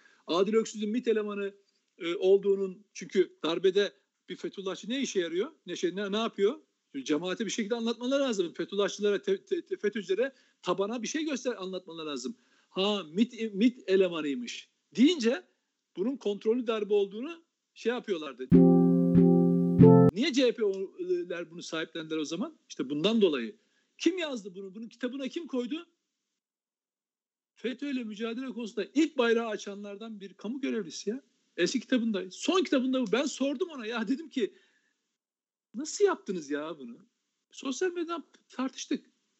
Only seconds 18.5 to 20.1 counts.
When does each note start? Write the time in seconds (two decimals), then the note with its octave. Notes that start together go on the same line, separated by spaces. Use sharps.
18.52 F3 C4 G4
19.15 F3 C4 G4
19.79 C3 F3 C4 F4 A4